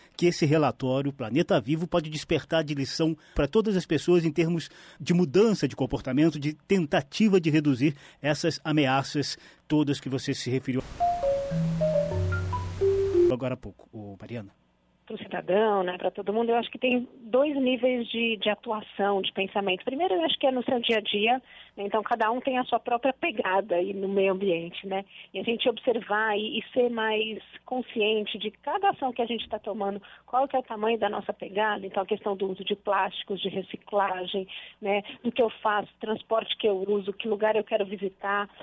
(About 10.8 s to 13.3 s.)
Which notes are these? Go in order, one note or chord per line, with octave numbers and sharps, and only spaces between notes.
F5
C#5
E3
D#5
D5
F#2
F6
B5
G4
G4
F4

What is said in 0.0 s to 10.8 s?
que esse relatório Planeta Vivo pode despertar de lição para todas as pessoas em termos de mudança de comportamento, de tentativa de reduzir essas ameaças todas que você se referiu